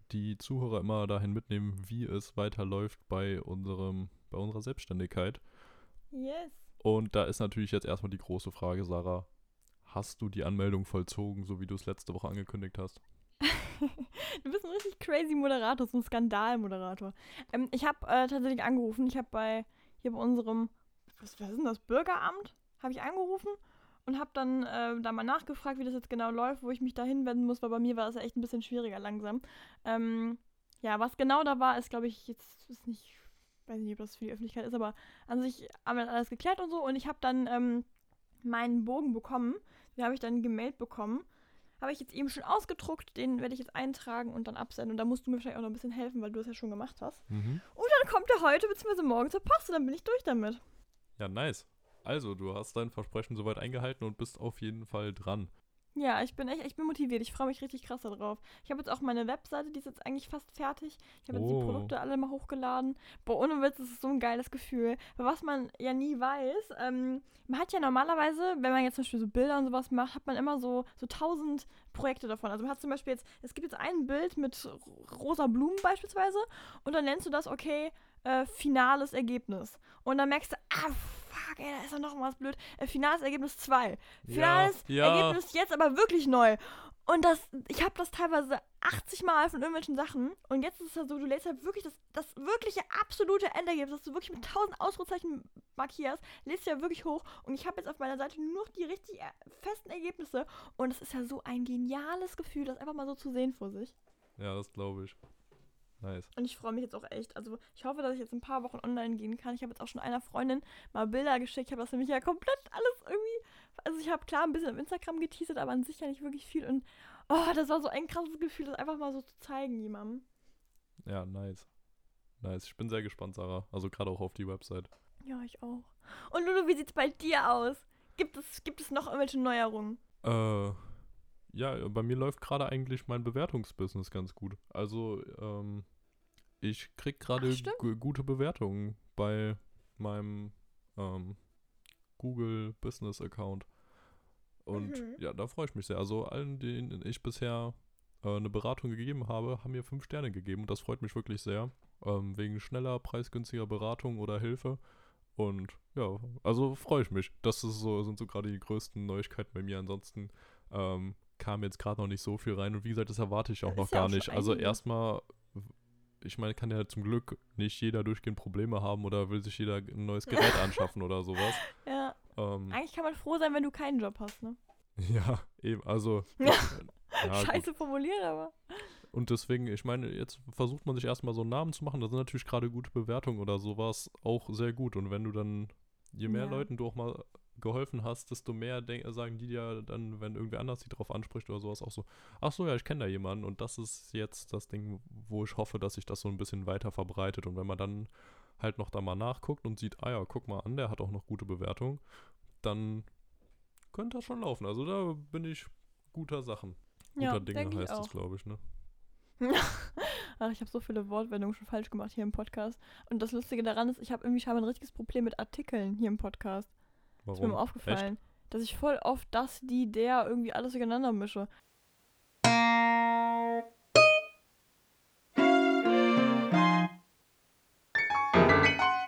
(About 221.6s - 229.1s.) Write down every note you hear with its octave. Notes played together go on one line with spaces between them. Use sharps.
A#3
D#5
C#4 E4 F#4 F5
A#3 F4 C5 D5
C3 C4
F3 D#4 F5 G#5 C6
A6 C#7
G#5 C#6
E2 C3 D#3 F3 A#3
F#1 C2 D3 D6 B6
B6 C#7 D#7 F#7
F#5 C6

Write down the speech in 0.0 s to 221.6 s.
die Zuhörer immer dahin mitnehmen, wie es weiterläuft bei unserem, bei unserer Selbstständigkeit. Yes. Und da ist natürlich jetzt erstmal die große Frage, Sarah. Hast du die Anmeldung vollzogen, so wie du es letzte Woche angekündigt hast? Du bist ein richtig crazy Moderator, so ein Skandalmoderator. Ähm, ich habe äh, tatsächlich angerufen. Ich habe bei hier bei unserem, was, was ist denn das, Bürgeramt, habe ich angerufen und habe dann äh, da mal nachgefragt, wie das jetzt genau läuft, wo ich mich da hinwenden muss, weil bei mir war das ja echt ein bisschen schwieriger langsam. Ähm, ja, was genau da war, ist, glaube ich, jetzt ist nicht, weiß nicht, ob das für die Öffentlichkeit ist, aber an sich haben wir alles geklärt und so und ich habe dann ähm, meinen Bogen bekommen. Den habe ich dann gemailt bekommen. Habe ich jetzt eben schon ausgedruckt, den werde ich jetzt eintragen und dann absenden. Und da musst du mir wahrscheinlich auch noch ein bisschen helfen, weil du es ja schon gemacht hast. Mhm. Und dann kommt er heute bzw. morgen zur Post und dann bin ich durch damit. Ja, nice. Also, du hast dein Versprechen soweit eingehalten und bist auf jeden Fall dran. Ja, ich bin echt, ich bin motiviert. Ich freue mich richtig krass darauf. Ich habe jetzt auch meine Webseite, die ist jetzt eigentlich fast fertig. Ich habe jetzt Oh. die Produkte alle mal hochgeladen. Boah, ohne Witz, das ist so ein geiles Gefühl. Was man ja nie weiß, ähm, man hat ja normalerweise, wenn man jetzt zum Beispiel so Bilder und sowas macht, hat man immer so, so tausend Projekte davon. Also man hat zum Beispiel jetzt, es gibt jetzt ein Bild mit ro- rosa Blumen beispielsweise und dann nennst du das, okay, äh, finales Ergebnis. Und dann merkst du, ah, fuck, ey, da ist doch noch was blöd. Äh, finales Ergebnis 2. Finales Ja, ja. Ergebnis jetzt aber wirklich neu. Und das, ich habe das teilweise 80 Mal von irgendwelchen Sachen. Und jetzt ist es ja so, du lädst halt wirklich das, das wirkliche absolute Endergebnis, das du wirklich mit 1000 Ausrufezeichen markierst, lädst du ja wirklich hoch. Und ich habe jetzt auf meiner Seite nur noch die richtig äh, festen Ergebnisse. Und es ist ja so ein geniales Gefühl, das einfach mal so zu sehen vor sich. Ja, das glaube ich. Nice. Und ich freue mich jetzt auch echt. Also ich hoffe, dass ich jetzt ein paar Wochen online gehen kann. Ich habe jetzt auch schon einer Freundin mal Bilder geschickt. Ich habe das nämlich ja komplett alles irgendwie. Also ich habe klar ein bisschen auf Instagram geteasert, aber an sich ja nicht wirklich viel. Und oh, das war so ein krasses Gefühl, das einfach mal so zu zeigen jemandem. Ja, nice. Nice. Ich bin sehr gespannt, Sarah. Also gerade auch auf die Website. Ja, ich auch. Und Lulu, wie sieht's bei dir aus? Gibt es, gibt es noch irgendwelche Neuerungen? Äh, ja, bei mir läuft gerade eigentlich mein Bewertungsbusiness ganz gut. Also, ähm, ich krieg gerade gute Bewertungen bei meinem ähm, Google Business Account. Und Mhm. ja, da freue ich mich sehr. Also allen, denen ich bisher äh, eine Beratung gegeben habe, haben mir fünf Sterne gegeben. Und das freut mich wirklich sehr. Ähm, wegen schneller, preisgünstiger Beratung oder Hilfe. Und ja, also freue ich mich. Das ist so, sind so gerade die größten Neuigkeiten bei mir. Ansonsten ähm, kam jetzt gerade noch nicht so viel rein. Und wie gesagt, das erwarte ich auch Das noch ja gar schon nicht. Also erstmal, ich meine, kann ja zum Glück nicht jeder durchgehend Probleme haben oder will sich jeder ein neues Gerät anschaffen oder sowas. Ja, Ähm, eigentlich kann man froh sein, wenn du keinen Job hast, ne? ja, eben, also. Ja. ja, gut. Scheiße formuliert, aber. Und deswegen, ich meine, jetzt versucht man sich erstmal so einen Namen zu machen. Da sind natürlich gerade gute Bewertungen oder sowas auch sehr gut. Und wenn du dann, je mehr Ja. Leuten du auch mal geholfen hast, desto mehr sagen die dir dann, wenn irgendwer anders die drauf anspricht oder sowas, auch so, ach so, ja, ich kenne da jemanden. Und das ist jetzt das Ding, wo ich hoffe, dass sich das so ein bisschen weiter verbreitet. Und wenn man dann halt noch da mal nachguckt und sieht, ah ja, guck mal an, der hat auch noch gute Bewertungen, dann könnte das schon laufen. Also da bin ich guter Sachen. Guter Ja, Dinge heißt es, auch. glaube ich, ne? Ach, ich habe so viele Wortwendungen schon falsch gemacht hier im Podcast. Und das Lustige daran ist, ich habe irgendwie scheinbar ein richtiges Problem mit Artikeln hier im Podcast. Warum? Ist mir mal aufgefallen. Dass ich voll oft das, die, der irgendwie alles durcheinander mische.